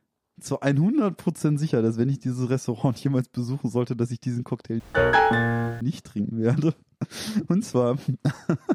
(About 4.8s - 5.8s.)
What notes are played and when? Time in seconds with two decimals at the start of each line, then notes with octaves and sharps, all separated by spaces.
4.95 B1 A#4 C#5 F#6 A6
5.13 A4 G5 G#5 A#5 F#6 G#6
5.31 A#2 A6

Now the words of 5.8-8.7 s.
nicht trinken werde. Und zwar